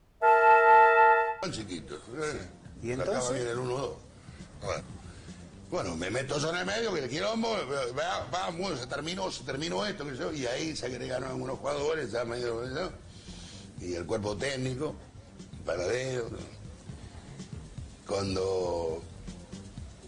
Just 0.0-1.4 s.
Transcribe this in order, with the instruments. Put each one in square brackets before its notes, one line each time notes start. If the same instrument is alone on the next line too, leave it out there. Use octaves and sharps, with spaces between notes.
[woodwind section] A#4 E5 A5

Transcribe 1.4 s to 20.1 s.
tan chiquito. ¿eh? ¿Y entonces? bien el 1-2. Bueno. Bueno, me meto yo en el medio, que el quilombo, va, vamos, se terminó, se terminó esto, que yo, y ahí se agregaron algunos jugadores, ya medio, ¿no? y el cuerpo técnico, paradero. Cuando